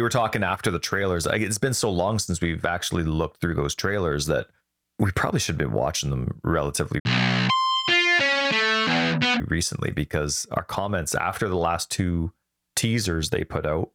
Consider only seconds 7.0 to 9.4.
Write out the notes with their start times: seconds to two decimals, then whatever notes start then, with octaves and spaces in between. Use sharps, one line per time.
7.06 B1
7.50 C6
7.89 F4
8.20 C#4
8.51 A3
8.87 E2
9.22 B3